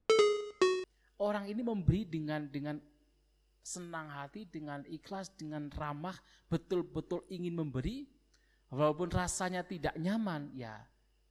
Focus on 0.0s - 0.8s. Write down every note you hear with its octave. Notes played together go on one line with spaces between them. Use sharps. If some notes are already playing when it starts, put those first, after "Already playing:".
A4
G#4
F#4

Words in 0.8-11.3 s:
orang ini memberi dengan dengan senang hati, dengan ikhlas, dengan ramah, betul-betul ingin memberi, walaupun rasanya tidak nyaman, ya